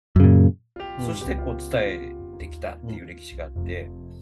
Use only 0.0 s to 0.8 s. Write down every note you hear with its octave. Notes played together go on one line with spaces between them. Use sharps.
F#2 A#2 C#3